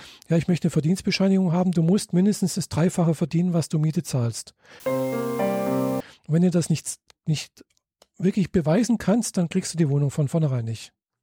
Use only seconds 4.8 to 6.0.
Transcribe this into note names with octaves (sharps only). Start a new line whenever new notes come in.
C3 C5
A#3
G3 D5
C3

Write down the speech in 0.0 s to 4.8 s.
ja, ich möchte eine Verdienstbescheinigung haben, du musst mindestens das Dreifache verdienen, was du Miete zahlst.